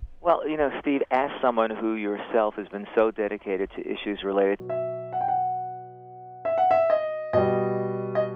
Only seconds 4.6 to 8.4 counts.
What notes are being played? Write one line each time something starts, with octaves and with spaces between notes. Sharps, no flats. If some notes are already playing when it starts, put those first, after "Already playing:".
Already playing: B2 F#3
E5
F#5
G5
F#5
E5
F#5
E5
D#5
B2 G3 D#5
D#5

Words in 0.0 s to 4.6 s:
Well, you know, Steve, as someone who yourself has been so dedicated to issues related